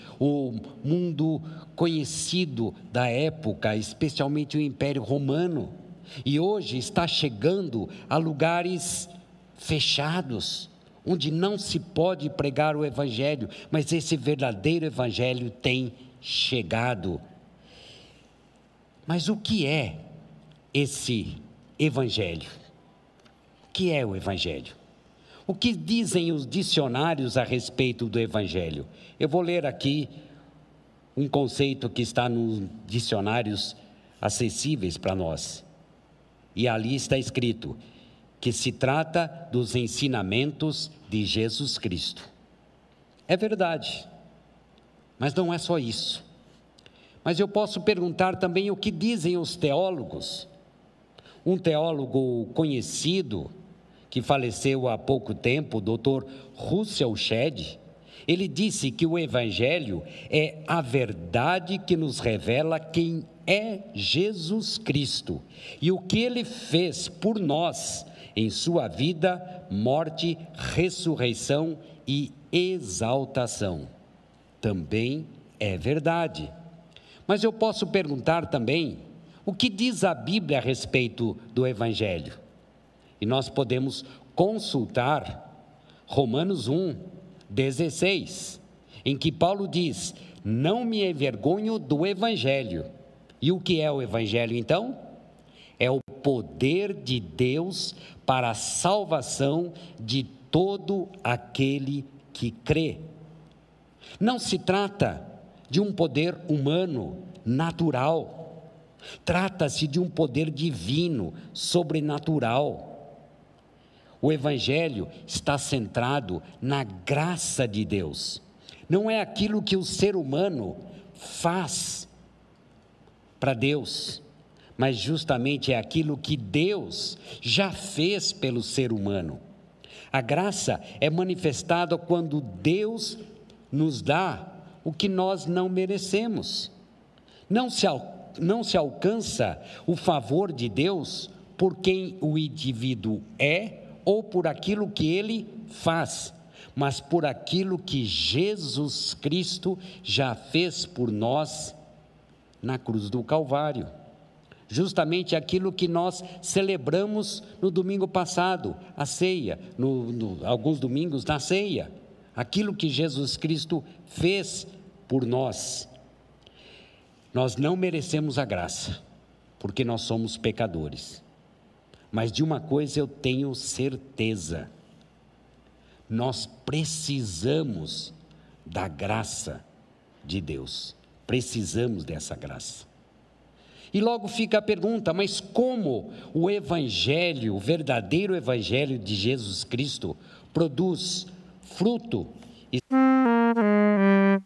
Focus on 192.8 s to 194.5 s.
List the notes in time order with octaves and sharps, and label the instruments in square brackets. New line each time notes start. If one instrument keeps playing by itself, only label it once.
[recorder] C4
A#3
A#3
G#3
G3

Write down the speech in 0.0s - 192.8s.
o mundo conhecido da época, especialmente o Império Romano. E hoje está chegando a lugares fechados, onde não se pode pregar o Evangelho, mas esse verdadeiro Evangelho tem chegado. Mas o que é esse Evangelho. O que é o Evangelho? O que dizem os dicionários a respeito do Evangelho? Eu vou ler aqui um conceito que está nos dicionários acessíveis para nós. E ali está escrito que se trata dos ensinamentos de Jesus Cristo. É verdade, mas não é só isso. Mas eu posso perguntar também o que dizem os teólogos um teólogo conhecido, que faleceu há pouco tempo, o Dr. Russell Shedd, ele disse que o Evangelho é a verdade que nos revela quem é Jesus Cristo e o que ele fez por nós em sua vida, morte, ressurreição e exaltação. Também é verdade. Mas eu posso perguntar também o que diz a Bíblia a respeito do Evangelho? E nós podemos consultar Romanos 1, 16, em que Paulo diz: Não me envergonho do Evangelho. E o que é o Evangelho então? É o poder de Deus para a salvação de todo aquele que crê. Não se trata de um poder humano, natural Trata-se de um poder divino, sobrenatural. O Evangelho está centrado na graça de Deus, não é aquilo que o ser humano faz para Deus, mas justamente é aquilo que Deus já fez pelo ser humano. A graça é manifestada quando Deus nos dá o que nós não merecemos. Não se não se alcança o favor de Deus por quem o indivíduo é ou por aquilo que ele faz, mas por aquilo que Jesus Cristo já fez por nós na cruz do Calvário. Justamente aquilo que nós celebramos no domingo passado, a ceia, no, no, alguns domingos na ceia, aquilo que Jesus Cristo fez por nós. Nós não merecemos a graça, porque nós somos pecadores. Mas de uma coisa eu tenho certeza: nós precisamos da graça de Deus, precisamos dessa graça. E logo fica a pergunta: mas como o Evangelho, o verdadeiro Evangelho de Jesus Cristo, produz fruto e